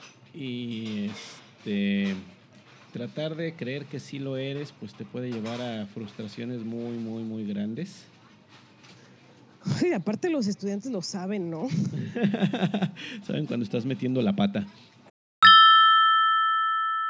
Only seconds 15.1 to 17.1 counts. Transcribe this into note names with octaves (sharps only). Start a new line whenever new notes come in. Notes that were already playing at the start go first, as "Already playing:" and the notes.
E6 A6 G7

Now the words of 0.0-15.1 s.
Y este tratar de creer que sí lo eres, pues te puede llevar a frustraciones muy, muy, muy grandes. Y aparte los estudiantes lo saben, ¿no? saben cuando estás metiendo la pata.